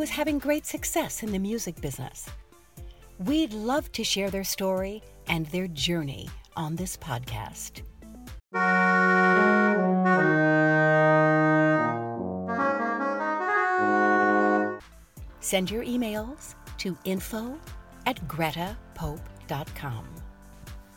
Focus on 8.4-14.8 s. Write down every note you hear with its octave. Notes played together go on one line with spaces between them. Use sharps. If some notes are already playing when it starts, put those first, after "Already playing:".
F#3 F#4 A#4
G#3
F#3
F#4
D#3 D#4
A#2
F#2
A#3
G#2 C#4
A#3
C#4
D#4
F#4
G#4
F#4
G#2
G#2